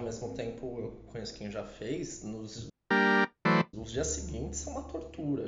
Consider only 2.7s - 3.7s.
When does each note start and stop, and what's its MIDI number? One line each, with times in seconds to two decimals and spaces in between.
2.91 3.24 55
2.91 3.24 58
2.91 3.24 62
2.91 3.24 67
2.91 3.24 70
3.45 3.61 52
3.45 3.61 54
3.45 3.61 57
3.45 3.61 71
3.45 3.61 72
3.45 3.61 74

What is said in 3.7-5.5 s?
nos dias seguintes é uma tortura,